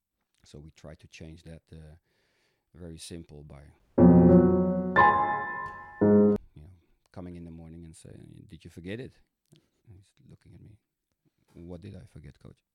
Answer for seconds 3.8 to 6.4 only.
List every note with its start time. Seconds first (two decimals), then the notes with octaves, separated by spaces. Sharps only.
3.98 F2 B2 F#3
4.29 F#3
4.96 G#5 B5 C6 A6
6.01 G#2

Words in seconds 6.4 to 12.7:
you know coming in the morning and saying, "Did you forget it?" And he's looking at me. What did I forget, coach?